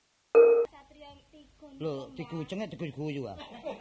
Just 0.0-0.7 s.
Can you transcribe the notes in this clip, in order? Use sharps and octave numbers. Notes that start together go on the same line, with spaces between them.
A#4